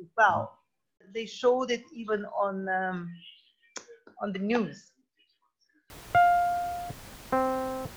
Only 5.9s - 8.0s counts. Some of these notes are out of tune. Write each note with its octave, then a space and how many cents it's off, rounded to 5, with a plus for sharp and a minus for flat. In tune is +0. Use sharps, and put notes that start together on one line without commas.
F5 +10
C4 -5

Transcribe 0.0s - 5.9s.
Fell. They showed it even on um, on the news.